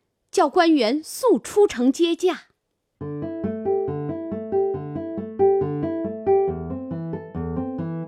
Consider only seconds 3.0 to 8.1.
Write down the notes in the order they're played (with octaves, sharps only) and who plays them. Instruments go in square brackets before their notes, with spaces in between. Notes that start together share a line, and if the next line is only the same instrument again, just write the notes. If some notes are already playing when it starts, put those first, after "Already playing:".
[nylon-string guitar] D3
E4
A3
G4
D3
E4
A3
G4
D3
E4
A3
G4
D3
E4
A3
G4
E2
C4
E3
A4
E2
C4
E3